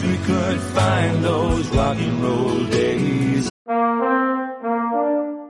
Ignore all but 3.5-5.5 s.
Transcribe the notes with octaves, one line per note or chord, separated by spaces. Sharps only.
A#3
C4
A#3
D4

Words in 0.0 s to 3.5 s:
we could find those rock and roll days